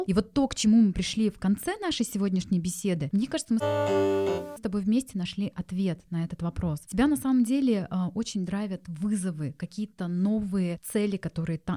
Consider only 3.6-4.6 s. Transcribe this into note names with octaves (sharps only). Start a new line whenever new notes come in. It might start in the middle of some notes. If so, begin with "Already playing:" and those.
Already playing: G#2 D4
G2
F2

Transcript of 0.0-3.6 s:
И вот то, к чему мы пришли в конце нашей сегодняшней беседы, мне кажется, мы